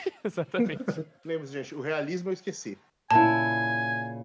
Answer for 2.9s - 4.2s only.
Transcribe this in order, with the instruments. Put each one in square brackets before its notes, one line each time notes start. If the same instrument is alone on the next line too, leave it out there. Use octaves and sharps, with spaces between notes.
[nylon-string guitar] A#2 C#3 E4 [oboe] G#5 [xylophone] A5